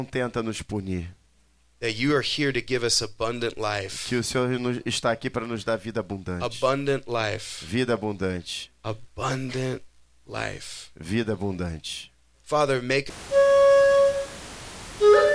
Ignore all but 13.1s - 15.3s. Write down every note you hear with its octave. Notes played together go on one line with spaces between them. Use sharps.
C#5
G#4
D5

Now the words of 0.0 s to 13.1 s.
tenta nos punir. That you are here to give us abundant life. Que o Senhor está aqui para nos dar vida abundante. Abundant life. Vida abundante. Abundant life. Vida abundante. Father, make